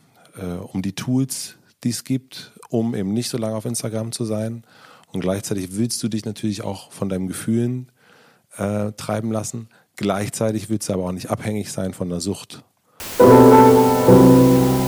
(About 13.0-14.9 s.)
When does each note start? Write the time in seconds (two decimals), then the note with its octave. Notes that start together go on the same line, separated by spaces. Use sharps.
13.20 B2 G3 C4 B4
13.30 A4
13.51 A4
14.08 C2 C3 F#3 C4 B4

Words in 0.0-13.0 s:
äh, um die Tools, die es gibt, um eben nicht so lange auf Instagram zu sein. Und gleichzeitig willst du dich natürlich auch von deinen Gefühlen äh, treiben lassen. Gleichzeitig willst du aber auch nicht abhängig sein von der Sucht.